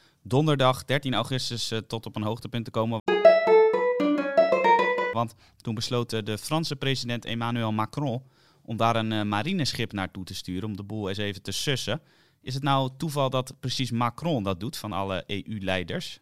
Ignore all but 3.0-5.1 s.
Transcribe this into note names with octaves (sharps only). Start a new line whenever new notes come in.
G#4
E5
A4
B4
D4
C#4
E5
C5
A#4
B4
B4